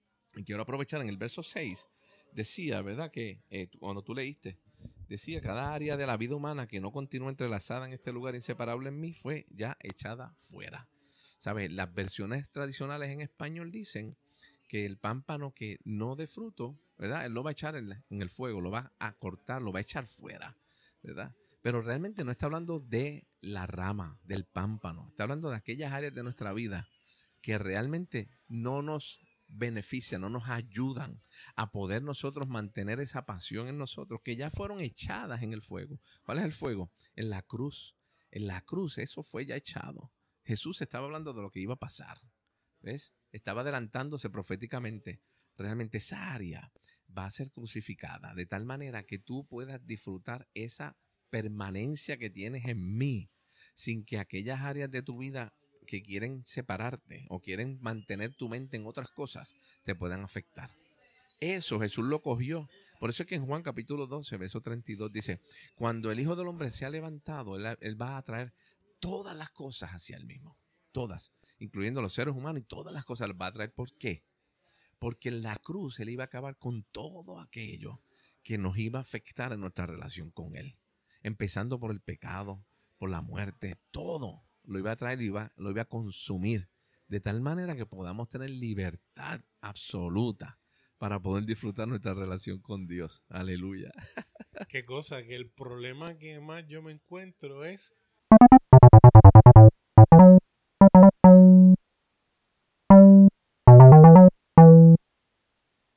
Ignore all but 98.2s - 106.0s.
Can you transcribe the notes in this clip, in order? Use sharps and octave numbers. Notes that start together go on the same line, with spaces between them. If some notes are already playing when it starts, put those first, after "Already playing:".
A3
B3
C4
C3
B2
A2
B2
A2
G2
A2
B2
A2
A2
E3
F#3
G3
F#3
G3
F#3
G3
B2
C3
D#3
E3
F#3
E3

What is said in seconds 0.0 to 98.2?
Y quiero aprovechar en el verso 6, decía, ¿verdad? Que eh, cuando tú leíste, decía, cada área de la vida humana que no continúa entrelazada en este lugar inseparable en mí fue ya echada fuera. ¿Sabes? Las versiones tradicionales en español dicen que el pámpano que no dé fruto, ¿verdad? Él lo va a echar en, en el fuego, lo va a cortar, lo va a echar fuera, ¿verdad? Pero realmente no está hablando de la rama, del pámpano. Está hablando de aquellas áreas de nuestra vida que realmente no nos benefician, no nos ayudan a poder nosotros mantener esa pasión en nosotros, que ya fueron echadas en el fuego. ¿Cuál es el fuego? En la cruz. En la cruz eso fue ya echado. Jesús estaba hablando de lo que iba a pasar. ¿Ves? Estaba adelantándose proféticamente. Realmente esa área va a ser crucificada de tal manera que tú puedas disfrutar esa permanencia que tienes en mí, sin que aquellas áreas de tu vida que quieren separarte o quieren mantener tu mente en otras cosas te puedan afectar. Eso Jesús lo cogió. Por eso es que en Juan capítulo 12, verso 32 dice, cuando el Hijo del Hombre se ha levantado, él, va a traer todas las cosas hacia él mismo. Todas, incluyendo los seres humanos y todas las cosas las va a traer. ¿Por qué? Porque en la cruz él iba a acabar con todo aquello que nos iba a afectar en nuestra relación con él empezando por el pecado, por la muerte, todo lo iba a traer, iba, lo iba a consumir, de tal manera que podamos tener libertad absoluta para poder disfrutar nuestra relación con Dios. Aleluya. Qué cosa, que el problema que más yo me encuentro es